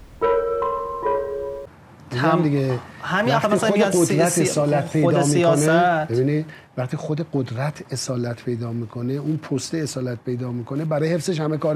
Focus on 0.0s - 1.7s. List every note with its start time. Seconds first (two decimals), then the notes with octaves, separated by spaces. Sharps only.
0.21 F4 A#4 C#5
0.62 C6
1.03 F4 G#4 C#5